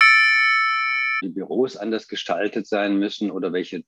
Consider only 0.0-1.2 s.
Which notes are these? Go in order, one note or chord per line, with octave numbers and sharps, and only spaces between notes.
E6 A6 C#7 D7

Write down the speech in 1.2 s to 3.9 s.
die Büros anders gestaltet sein müssen oder welche